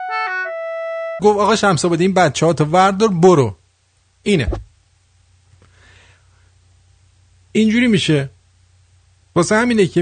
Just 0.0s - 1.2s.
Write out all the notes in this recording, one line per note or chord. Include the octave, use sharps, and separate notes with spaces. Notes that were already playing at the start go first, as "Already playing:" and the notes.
Already playing: F#5
A4
F#4
E5